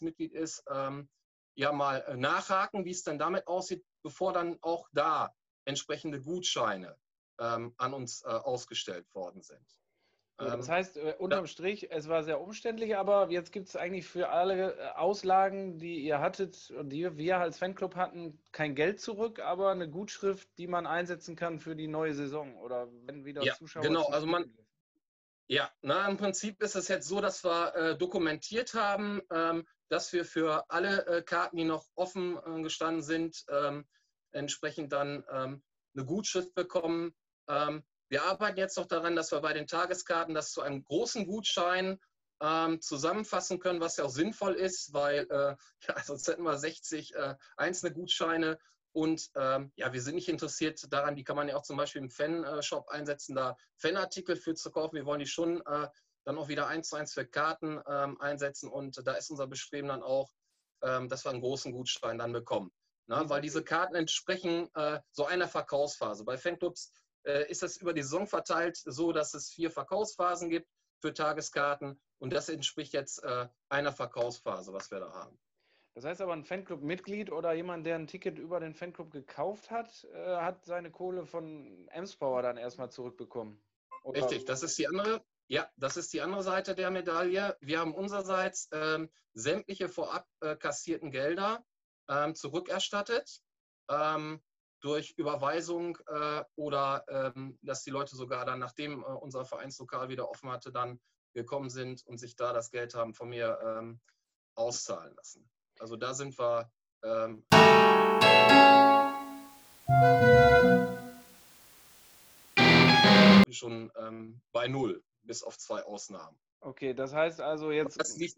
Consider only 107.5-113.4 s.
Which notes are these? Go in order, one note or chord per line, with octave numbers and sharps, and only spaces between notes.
G3 A3 D#4 F#4 G#5
B2 C#5 E5
C#4 C#5
C3 F5
B4
A2 A#3 B4
C#2 B2 F5
F5
F#3 B3
E2 B2 G4
G#5
G3 G#3 B4 C5 D#5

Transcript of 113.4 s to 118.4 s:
schon ähm, bei null, bis auf zwei Ausnahmen. Okay, das heißt also jetzt. Das liegt.